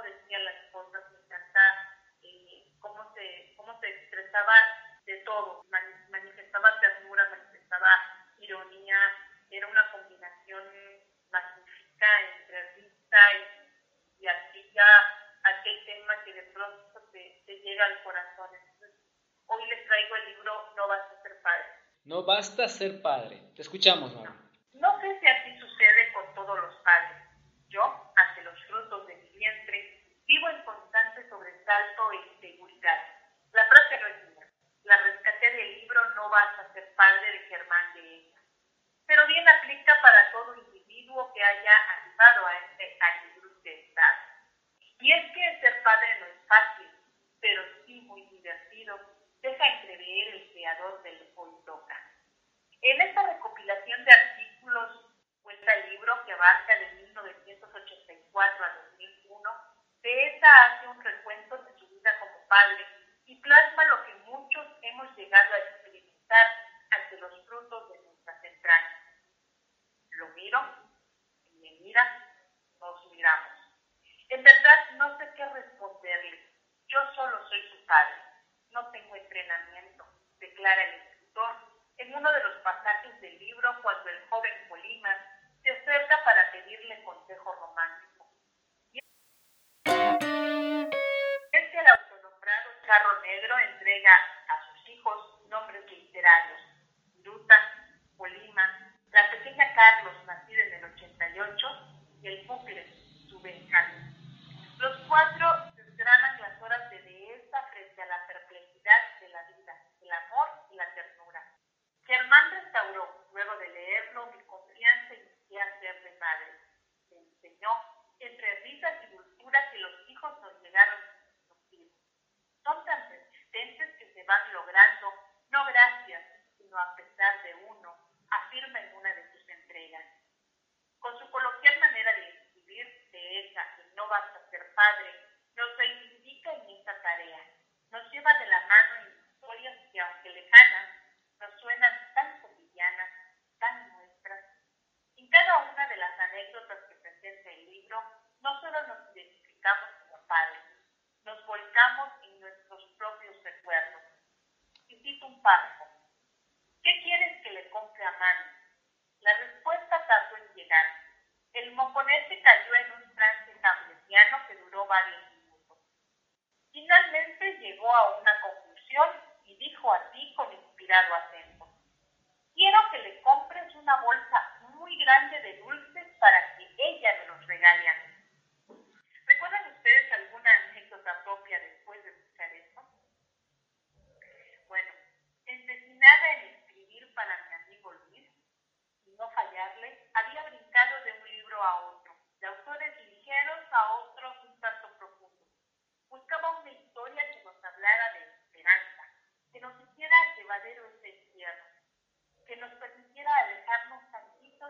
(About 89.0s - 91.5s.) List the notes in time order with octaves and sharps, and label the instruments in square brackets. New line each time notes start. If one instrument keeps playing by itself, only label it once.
[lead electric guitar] D#4 C5 [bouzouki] F#4 F5 F#5
[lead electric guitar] D4 [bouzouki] D#5
[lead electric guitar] C#5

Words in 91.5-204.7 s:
este autonombrado charro negro entrega a sus hijos nombres literarios, Lutas, Polima, la pequeña Carlos, nacida en el 88, y el Pucre, su Benjamín. Los cuatro desgranan las horas de dehesa frente a la perplejidad de la vida, el amor y la ternura. Germán restauró nos reivindica en esta tarea. Nos lleva de la mano en historias que, aunque lejanas, nos suenan tan cotidianas, tan nuestras. En cada una de las anécdotas que presenta el libro, no solo nos identificamos como padres, nos volcamos en nuestros propios recuerdos. Y cito un párrafo. ¿Qué quieres que le compre a mano? La respuesta tardó en llegar. El moconete cayó en un trance cambresiano que duró varios. Finalmente llegó a una conclusión y dijo así con inspirado acento. Quiero que le compres una bolsa muy grande de dulces para que ella me los regale a mí. ¿Recuerdan ustedes alguna anécdota propia después de escuchar esto? Bueno, empecinada en escribir para mi amigo Luis, y no fallarle, había brincado de un libro a otro, de autores ligeros a otros un tanto profundos. Buscaba una historia que nos hablara de esperanza, que nos hiciera llevadero este encierro, que nos permitiera alejarnos tantito